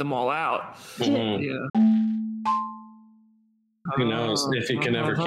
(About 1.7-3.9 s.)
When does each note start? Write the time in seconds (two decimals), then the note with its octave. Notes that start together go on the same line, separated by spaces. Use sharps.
1.75 A3
2.45 A5 C6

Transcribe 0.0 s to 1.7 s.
them all out? Mhm. Yeah.